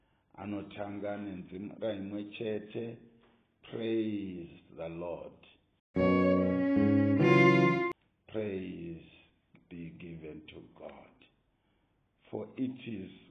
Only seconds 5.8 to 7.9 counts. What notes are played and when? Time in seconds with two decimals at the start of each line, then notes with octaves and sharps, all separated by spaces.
5.96 F#2 B2 C#5
6.42 C#4
6.76 G#2
7.19 C#3 E3 F#3 F4